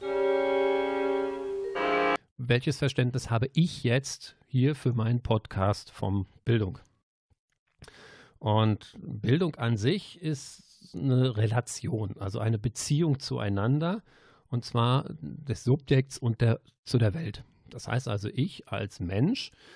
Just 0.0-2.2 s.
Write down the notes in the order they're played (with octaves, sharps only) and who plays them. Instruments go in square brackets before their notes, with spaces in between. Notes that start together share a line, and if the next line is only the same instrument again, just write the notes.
[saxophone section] C#3 G3 C#4 [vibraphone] G4
[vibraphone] A#4
[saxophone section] G2 F3 G#3 E4 G4 [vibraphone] G#4